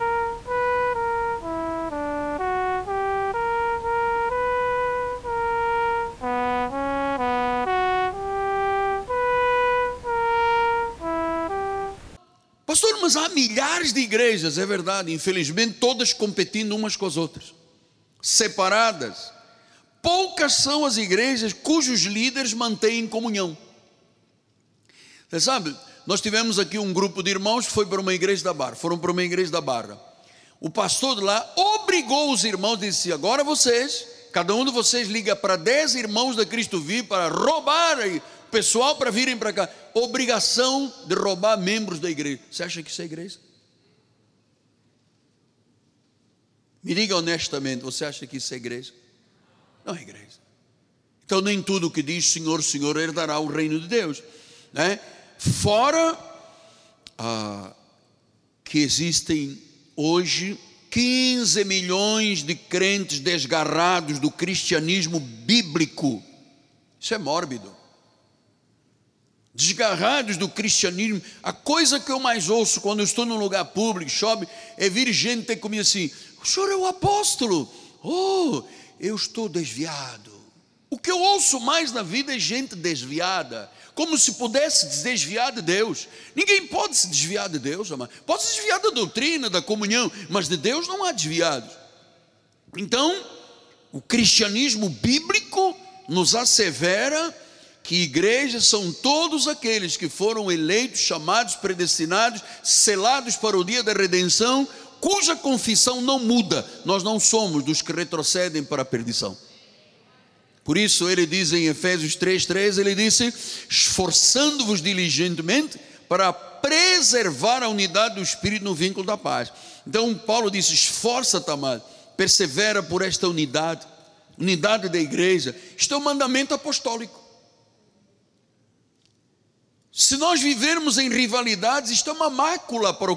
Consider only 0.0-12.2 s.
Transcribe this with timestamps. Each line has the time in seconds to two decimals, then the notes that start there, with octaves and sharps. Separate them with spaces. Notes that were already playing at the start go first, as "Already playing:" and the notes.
Already playing: A#4
0.47 B4
0.95 A#4
1.43 E4
1.91 D4
2.39 F#4
2.87 G4
3.34 A#4
3.83 A#4
4.30 B4
5.26 A#4
6.22 B3
6.71 C#4
7.18 B3
7.66 F#4
8.14 G4
9.10 B4
10.06 A#4
11.01 E4
11.49 G4